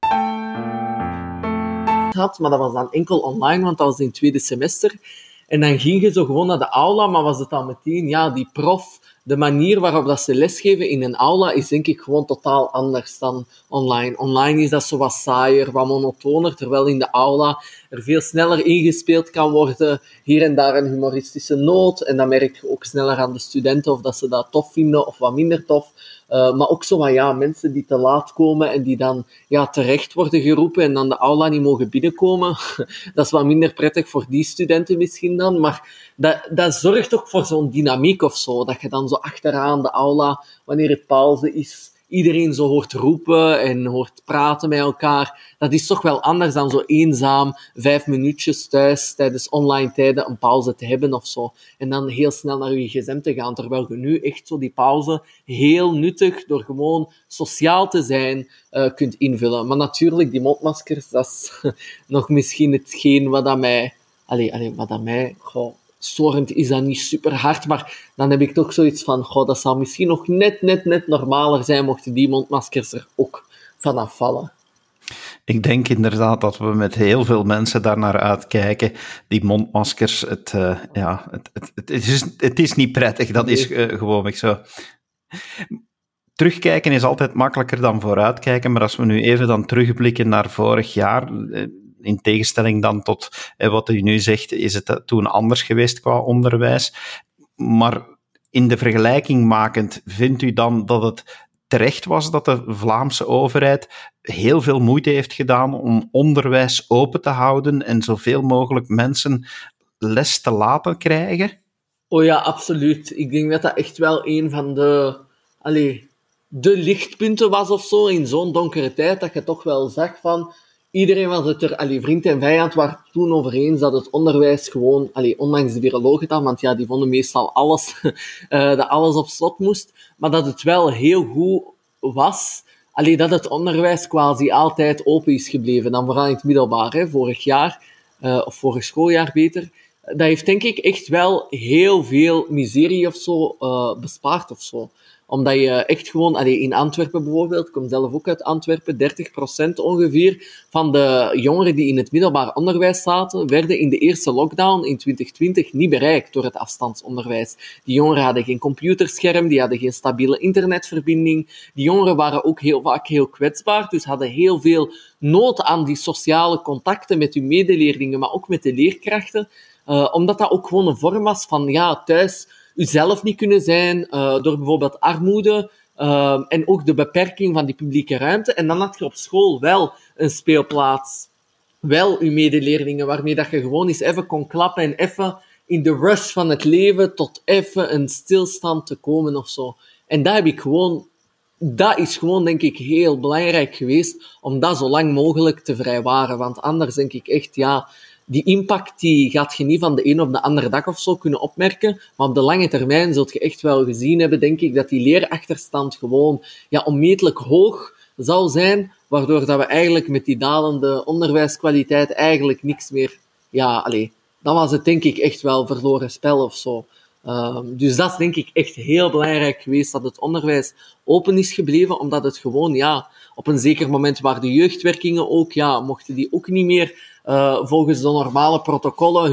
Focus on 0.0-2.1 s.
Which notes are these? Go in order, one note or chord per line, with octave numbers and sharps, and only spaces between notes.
A5
A3 G5
A#2
F2
A3
A3 A5